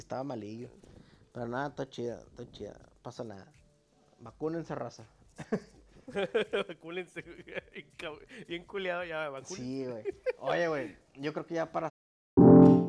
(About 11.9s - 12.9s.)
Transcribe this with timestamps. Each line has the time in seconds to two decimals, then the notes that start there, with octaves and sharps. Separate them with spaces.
12.37 C3 F3 A3 D4